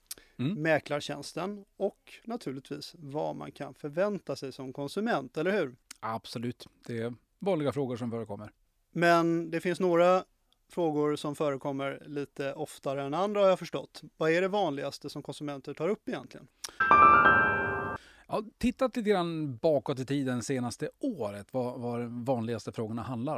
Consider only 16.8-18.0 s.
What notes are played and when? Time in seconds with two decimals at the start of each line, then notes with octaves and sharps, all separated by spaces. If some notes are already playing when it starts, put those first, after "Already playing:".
Already playing: E6 G6
16.91 D6
17.02 E6
17.13 F6
17.25 E6 G6